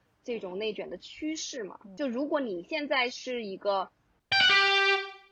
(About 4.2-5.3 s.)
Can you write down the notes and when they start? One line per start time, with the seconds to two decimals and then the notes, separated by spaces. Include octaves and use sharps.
4.32 G5
4.41 F#5
4.50 G4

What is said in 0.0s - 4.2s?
这种内卷的趋势嘛。就如果你现在是一个